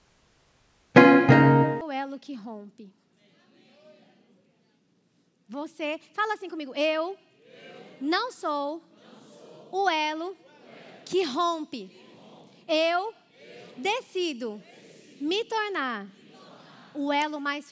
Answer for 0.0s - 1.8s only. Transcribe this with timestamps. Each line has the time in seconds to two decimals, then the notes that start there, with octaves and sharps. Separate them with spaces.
0.96 B3 C#4 F4
1.29 C#3 A#3 D#4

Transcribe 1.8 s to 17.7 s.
o elo que rompe. Você, fala assim comigo, eu, eu não sou o elo que rompe. Eu decido me tornar o elo mais